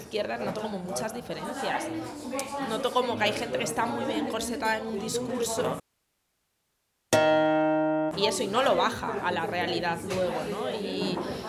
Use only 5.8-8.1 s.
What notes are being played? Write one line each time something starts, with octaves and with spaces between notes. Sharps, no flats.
D#3